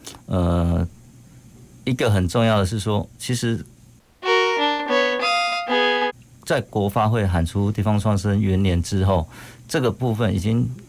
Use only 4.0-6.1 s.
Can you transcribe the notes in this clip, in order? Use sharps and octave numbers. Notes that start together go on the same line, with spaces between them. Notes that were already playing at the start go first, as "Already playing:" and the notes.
F#4 A#4
D4
B3 C#5
F5 D#6
B3 G#4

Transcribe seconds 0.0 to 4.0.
呃一个很重要的是说，其实，